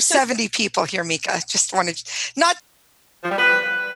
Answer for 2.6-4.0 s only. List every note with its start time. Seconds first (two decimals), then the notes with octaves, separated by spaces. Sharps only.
3.24 F3
3.30 G3
3.37 B4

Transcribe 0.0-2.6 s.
70 people here, Mika. Just wanted not